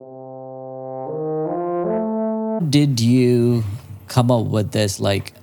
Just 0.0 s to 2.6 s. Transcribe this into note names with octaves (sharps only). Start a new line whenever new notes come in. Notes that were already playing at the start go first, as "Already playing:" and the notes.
Already playing: C3
D#3
F3
A3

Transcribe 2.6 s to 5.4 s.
did you come up with this? Like,